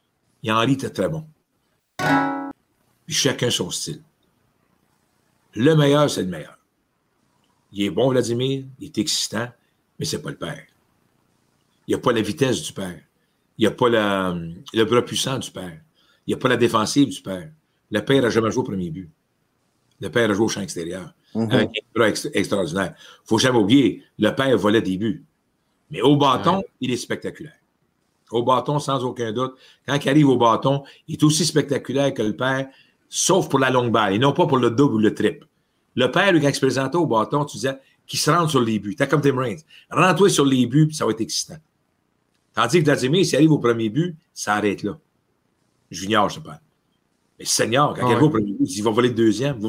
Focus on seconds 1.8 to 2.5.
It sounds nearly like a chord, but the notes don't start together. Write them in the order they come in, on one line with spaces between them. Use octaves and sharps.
F#4 D#3 C#4 E4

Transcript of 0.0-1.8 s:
Et Henri était très bon.